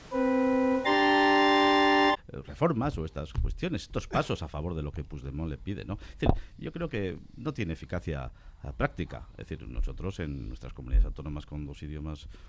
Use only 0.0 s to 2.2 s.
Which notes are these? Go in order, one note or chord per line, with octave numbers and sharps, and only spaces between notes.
C4 B4
D4 G4 A#5 C6 A6